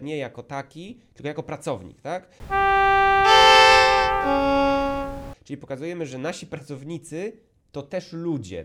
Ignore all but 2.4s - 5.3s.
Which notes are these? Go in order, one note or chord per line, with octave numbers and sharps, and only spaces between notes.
G4
A4 C5
C#4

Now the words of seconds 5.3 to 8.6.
Czyli pokazujemy, że nasi pracownicy to też ludzie.